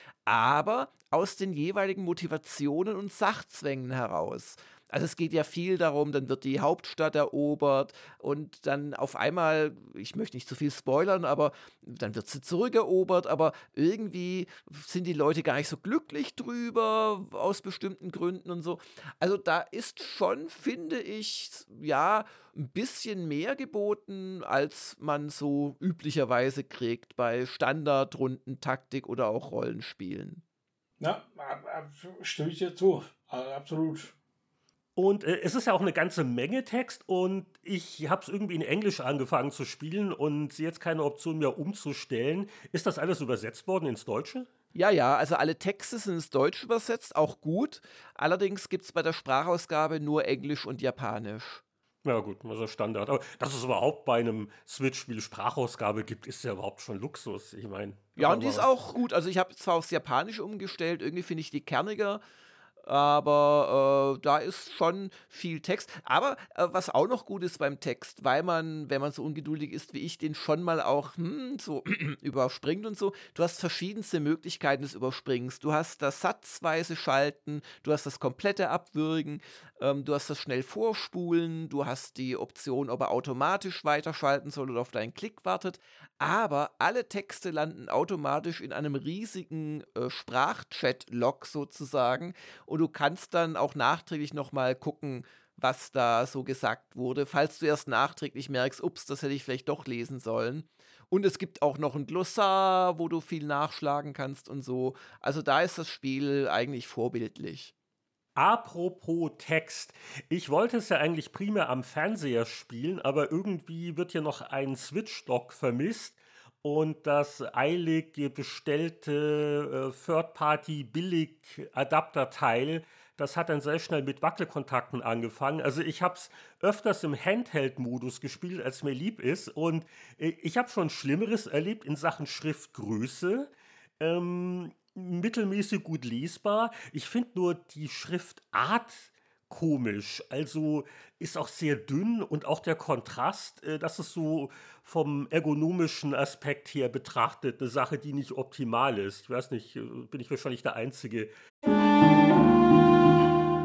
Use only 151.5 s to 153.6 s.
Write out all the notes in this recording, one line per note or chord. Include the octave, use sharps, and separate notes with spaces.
G#3 D4
D#3
D#2 F4
D#3
D#3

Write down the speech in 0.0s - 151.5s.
aber aus den jeweiligen Motivationen und Sachzwängen heraus. Also es geht ja viel darum, dann wird die Hauptstadt erobert und dann auf einmal, ich möchte nicht zu viel spoilern, aber dann wird sie zurückerobert, aber irgendwie sind die Leute gar nicht so glücklich drüber aus bestimmten Gründen und so. Also da ist schon, finde ich, ja, ein bisschen mehr geboten, als man so üblicherweise kriegt bei Standardrunden, Taktik oder auch Rollenspielen. Ja, stimme ich dir zu. Absolut. Und äh, es ist ja auch eine ganze Menge Text und ich habe es irgendwie in Englisch angefangen zu spielen und sehe jetzt keine Option mehr umzustellen. Ist das alles übersetzt worden ins Deutsche? Ja, ja, also alle Texte sind ins Deutsche übersetzt, auch gut. Allerdings gibt es bei der Sprachausgabe nur Englisch und Japanisch. Ja gut, das ist Standard. Aber dass es überhaupt bei einem Switch-Spiel Sprachausgabe gibt, ist ja überhaupt schon Luxus. Ich meine. Ja, und die ist auch gut. Also ich habe zwar aufs Japanische umgestellt, irgendwie finde ich die kerniger aber äh, da ist schon viel Text. Aber äh, was auch noch gut ist beim Text, weil man, wenn man so ungeduldig ist wie ich, den schon mal auch hm, so überspringt und so. Du hast verschiedenste Möglichkeiten des Überspringens. Du hast das satzweise Schalten, du hast das komplette Abwürgen, ähm, du hast das schnell Vorspulen, du hast die Option, ob er automatisch weiterschalten soll oder auf deinen Klick wartet. Aber alle Texte landen automatisch in einem riesigen äh, Sprachchat-Log sozusagen und du kannst dann auch nachträglich nochmal gucken, was da so gesagt wurde, falls du erst nachträglich merkst, ups, das hätte ich vielleicht doch lesen sollen. Und es gibt auch noch ein Glossar, wo du viel nachschlagen kannst und so. Also da ist das Spiel eigentlich vorbildlich. Apropos Text. Ich wollte es ja eigentlich primär am Fernseher spielen, aber irgendwie wird hier noch ein Switch-Dock vermisst und das eilig bestellte äh, Third-Party-Billig-Adapterteil, das hat dann sehr schnell mit Wackelkontakten angefangen. Also ich habe es öfters im Handheld-Modus gespielt, als mir lieb ist. Und äh, ich habe schon Schlimmeres erlebt in Sachen Schriftgröße. Ähm, mittelmäßig gut lesbar. Ich finde nur die Schriftart komisch. Also ist auch sehr dünn und auch der Kontrast, äh, das ist so vom ergonomischen Aspekt her betrachtet eine Sache, die nicht optimal ist. Ich weiß nicht, äh, bin ich wahrscheinlich der Einzige,